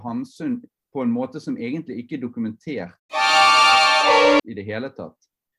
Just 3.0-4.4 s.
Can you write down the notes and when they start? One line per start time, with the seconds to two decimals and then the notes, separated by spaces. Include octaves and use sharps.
3.14 D#5 G5 A5 C#6 D6 F6
4.04 D4 A#4 B4 C#5